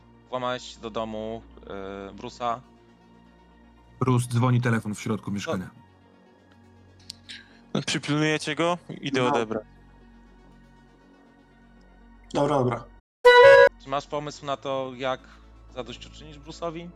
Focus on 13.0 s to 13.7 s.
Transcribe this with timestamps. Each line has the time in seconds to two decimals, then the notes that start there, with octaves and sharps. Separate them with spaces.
13.25 B4
13.42 C#5